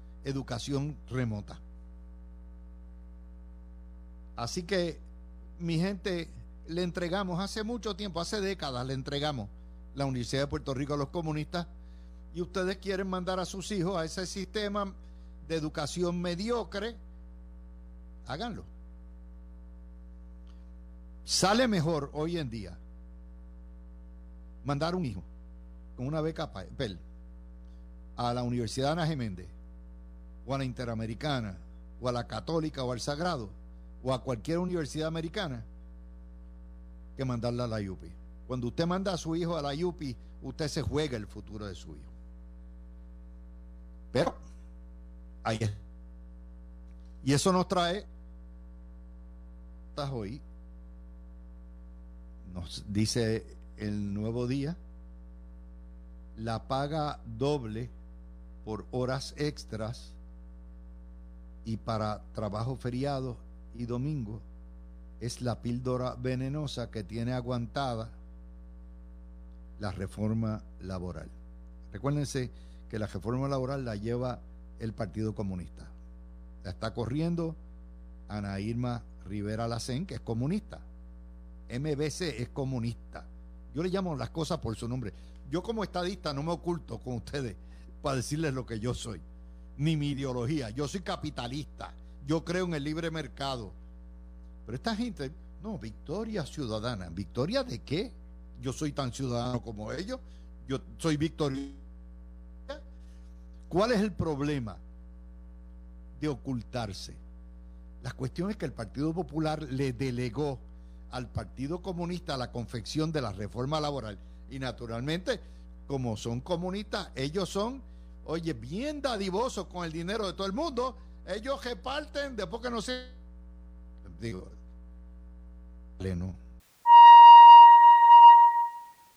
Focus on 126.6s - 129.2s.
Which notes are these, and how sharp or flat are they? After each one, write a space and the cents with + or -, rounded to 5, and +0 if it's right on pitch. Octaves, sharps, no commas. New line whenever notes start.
A#5 +20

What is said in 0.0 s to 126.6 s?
educación remota. Así que, mi gente, le entregamos hace mucho tiempo, hace décadas, le entregamos la Universidad de Puerto Rico a los comunistas y ustedes quieren mandar a sus hijos a ese sistema de educación mediocre, háganlo. Sale mejor hoy en día mandar un hijo con una beca a la Universidad Ana Geméndez, o a la Interamericana, o a la Católica, o al Sagrado, o a cualquier universidad americana, que mandarla a la UPI. Cuando usted manda a su hijo a la UPI, usted se juega el futuro de su hijo. Pero, ahí es. Y eso nos trae, estás hoy, nos dice el nuevo día, la paga doble por horas extras y para trabajo feriado y domingo es la píldora venenosa que tiene aguantada la reforma laboral. Recuérdense que la reforma laboral la lleva el Partido Comunista. La está corriendo Ana Irma Rivera Lacén, que es comunista. MBC es comunista. Yo le llamo las cosas por su nombre. Yo como estadista no me oculto con ustedes para decirles lo que yo soy, ni mi ideología. Yo soy capitalista, yo creo en el libre mercado. Pero esta gente, no, victoria ciudadana. ¿Victoria de qué? Yo soy tan ciudadano como ellos. Yo soy victorioso. ¿Cuál es el problema de ocultarse? La cuestión es que el Partido Popular le delegó al Partido Comunista la confección de la reforma laboral. Y naturalmente, como son comunistas, ellos son, oye, bien dadivosos con el dinero de todo el mundo. Ellos reparten después que no sé. Digo, no,